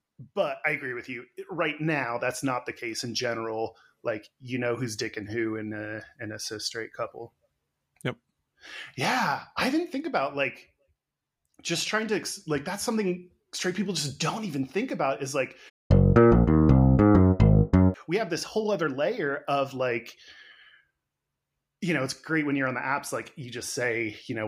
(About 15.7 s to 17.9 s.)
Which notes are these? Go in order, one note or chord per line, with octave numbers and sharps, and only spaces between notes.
F#1
A#2
A#1
D#2
C2
G#2
F#2
G#1
F#2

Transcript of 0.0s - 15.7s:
but I agree with you. Right now, that's not the case in general. Like, you know who's dicking who in a in a cis straight couple. Yep. Yeah, I didn't think about like just trying to like that's something straight people just don't even think about is like